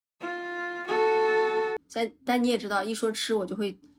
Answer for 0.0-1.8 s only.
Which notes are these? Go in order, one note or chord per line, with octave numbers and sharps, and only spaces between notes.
F4
F#4 A4